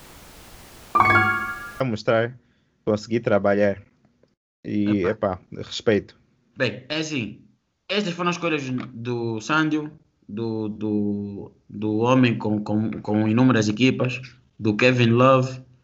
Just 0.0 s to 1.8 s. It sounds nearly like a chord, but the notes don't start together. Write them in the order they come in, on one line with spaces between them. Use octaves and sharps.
D6 C#6 C#7 G#6 F6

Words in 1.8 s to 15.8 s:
a mostrar conseguir trabalhar. E epá, respeito. Bem, é assim. Estas foram as escolhas do Sandio, do, do, do homem com, com, com inúmeras equipas, do Kevin Love